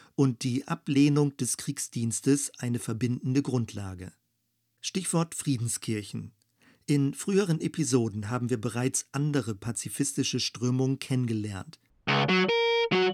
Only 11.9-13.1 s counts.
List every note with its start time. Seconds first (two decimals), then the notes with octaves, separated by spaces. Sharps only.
12.08 C#2
12.29 F#3
12.49 A#4
12.92 F#3 F#4